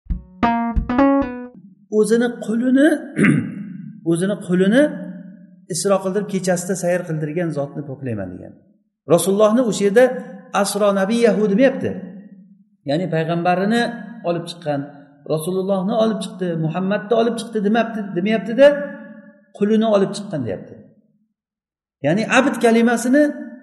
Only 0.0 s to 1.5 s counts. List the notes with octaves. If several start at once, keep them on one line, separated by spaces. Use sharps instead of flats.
F#3
A#3
A#3
B3
C#4
B3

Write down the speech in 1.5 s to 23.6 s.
O'zini qulini o'zini qulini isro qildirib kechasida sayr qildirgan zotni poklayman degan. Rasulullohni o'sha yerda asro nabiyahu demayapti ya'ni payg'ambarini olib chiqqan rasulullohni olib chiqdi muhammadni olib chiqdi demayapti demayaptida qulini olib chiqqan deyapti. Ya'ni abd kalimasini